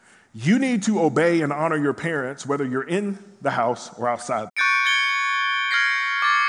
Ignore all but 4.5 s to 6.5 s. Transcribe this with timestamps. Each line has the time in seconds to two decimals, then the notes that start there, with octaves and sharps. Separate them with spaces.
4.57 C#6 F#6 G6 A6 C#7 D7
4.85 G#6 A6 C#7 G7
5.71 F6 G#6 A#6 C7
6.22 D6 A6 C#7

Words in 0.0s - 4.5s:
you need to obey and honor your parents whether you're in the house or outside